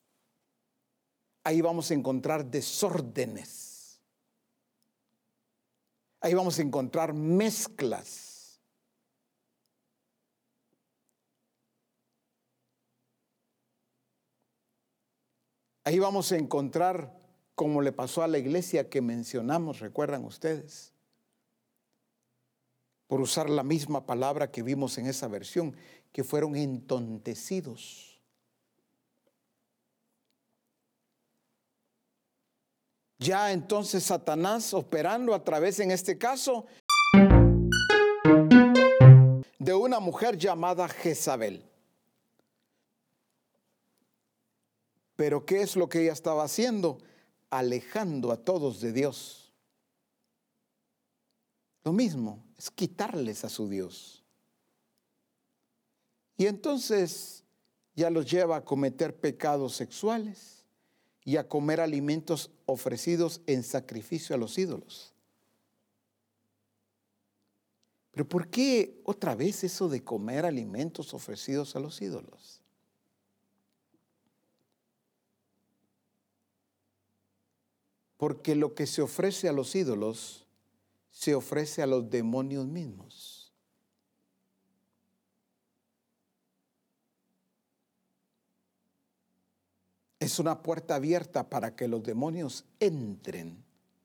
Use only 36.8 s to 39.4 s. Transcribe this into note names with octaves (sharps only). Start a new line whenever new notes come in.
D6
G3
A#1
F#6
G#4
D#3
B3
C5
C3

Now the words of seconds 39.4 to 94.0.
de una mujer llamada Jezabel. Pero ¿qué es lo que ella estaba haciendo? Alejando a todos de Dios. Lo mismo, es quitarles a su Dios. Y entonces ya los lleva a cometer pecados sexuales y a comer alimentos ofrecidos en sacrificio a los ídolos. Pero ¿por qué otra vez eso de comer alimentos ofrecidos a los ídolos? Porque lo que se ofrece a los ídolos se ofrece a los demonios mismos. Es una puerta abierta para que los demonios entren